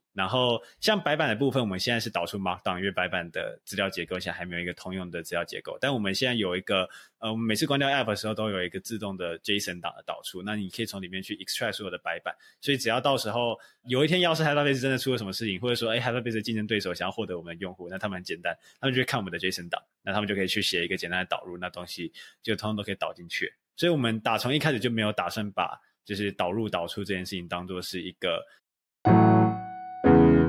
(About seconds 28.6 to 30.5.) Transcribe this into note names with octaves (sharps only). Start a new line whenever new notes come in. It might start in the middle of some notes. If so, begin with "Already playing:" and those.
A1 A2 F#3 A3 F#5
E2 C#3 G#3 B3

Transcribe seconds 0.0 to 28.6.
然后像白板的部分，我们现在是导出 Markdown，因为白板的资料结构现在还没有一个通用的资料结构。但我们现在有一个，呃，我们每次关掉 App 的时候都有一个自动的 JSON 档的导出，那你可以从里面去 extract 所有的白板。所以只要到时候有一天，要是 Hyptabase 真的出了什么事情，或者说哎 Hyptabase 的竞争对手想要获得我们的用户，那他们很简单，他们就会看我们的 JSON 档，那他们就可以去写一个简单的导入，那东西 就通通都可以导进去。所以我们打从一开始就没有打算把就是导入导出这件事情当做是一个